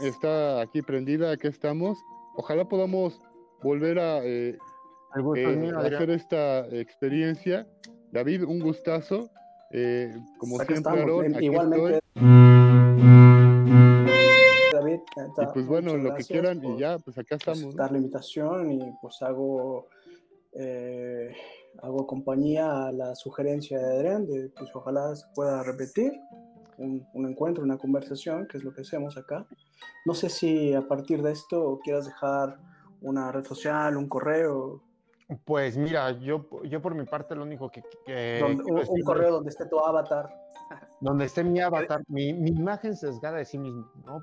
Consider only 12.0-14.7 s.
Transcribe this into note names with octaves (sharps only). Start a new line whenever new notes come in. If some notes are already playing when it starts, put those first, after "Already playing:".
B2
B2
B2
C5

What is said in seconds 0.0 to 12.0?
está aquí prendida, aquí estamos. Ojalá podamos volver a eh, eh, hacer esta experiencia. David, un gustazo. Eh, como siempre, Aaron, Igualmente,